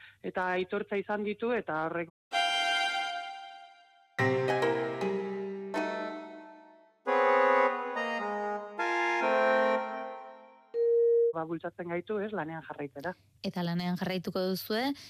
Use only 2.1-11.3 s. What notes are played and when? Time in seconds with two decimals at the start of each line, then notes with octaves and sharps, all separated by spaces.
2.32 F5 G5
4.19 C3 F#3 C4 A#6
4.48 D#5 F#5 G#5
4.62 A#3 E4
5.01 G3 G#4
5.74 A3 D#4 F#4
7.07 B3 C4 G#4 B4 C#5
7.96 A#3 D#5 A#5
8.19 G#3
8.79 F4 A#4 F5 G#5 A5
9.22 A3 C4 A#4 G5
10.74 A#4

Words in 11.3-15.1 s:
ba bultzatzen gaitu, ez, lanean jarraitera. Eta lanean jarraituko duzue,